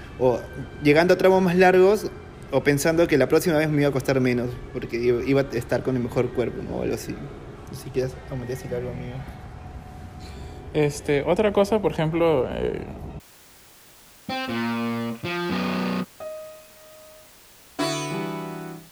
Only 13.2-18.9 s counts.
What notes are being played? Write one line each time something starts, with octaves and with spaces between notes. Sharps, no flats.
C4
A#2
F3
F#2 B3
D#5
D3 B3 E4 F#4
E3 G3 D4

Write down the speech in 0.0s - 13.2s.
o llegando a tramos más largos o pensando que la próxima vez me iba a costar menos porque iba, a estar con el mejor cuerpo, ¿no? O algo así. Si quieres aumentar decir algo, amigo. Este, otra cosa, por ejemplo, eh,